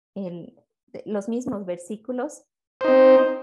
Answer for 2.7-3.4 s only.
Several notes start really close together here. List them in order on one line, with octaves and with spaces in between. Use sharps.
C5 D#4 C4